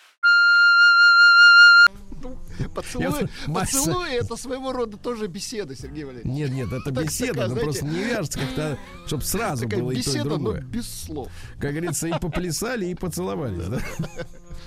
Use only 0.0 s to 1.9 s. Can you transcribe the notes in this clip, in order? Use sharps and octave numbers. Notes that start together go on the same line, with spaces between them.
F6